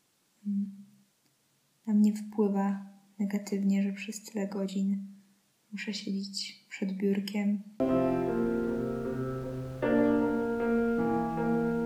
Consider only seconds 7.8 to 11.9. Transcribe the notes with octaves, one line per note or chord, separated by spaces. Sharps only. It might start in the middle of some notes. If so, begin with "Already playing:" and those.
Already playing: C3 C4 E4
F3
A#3
C3
C3
C3
A#3 D4
A#3
A#3
E3
A#3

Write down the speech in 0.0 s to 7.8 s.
mm, na mnie wpływa negatywnie, że przez tyle godzin muszę siedzieć przed biurkiem,